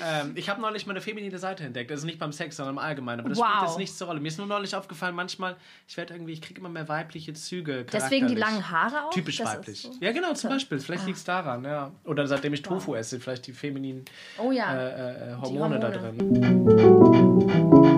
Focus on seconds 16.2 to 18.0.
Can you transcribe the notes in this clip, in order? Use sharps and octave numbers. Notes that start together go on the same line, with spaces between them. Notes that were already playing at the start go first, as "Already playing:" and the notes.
Already playing: G3
B2
F#3
A2 A4
G3 F#4
B2 E4
F#3
G3
E3
C#3 E4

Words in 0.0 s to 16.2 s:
Ähm, ich habe neulich meine feminine Seite entdeckt. Also nicht beim Sex, sondern im Allgemeinen. Aber das Wow. spielt jetzt nicht zur Rolle. Mir ist nur neulich aufgefallen, manchmal, ich werde irgendwie, ich kriege immer mehr weibliche Züge. Deswegen die langen Haare auch? Typisch Das weiblich. so. Ja, genau, zum Beispiel. Vielleicht liegt es daran, ja. Oder seitdem ich Tofu esse, vielleicht die femininen Oh ja. äh, äh, Hormone, da Hormone, drin.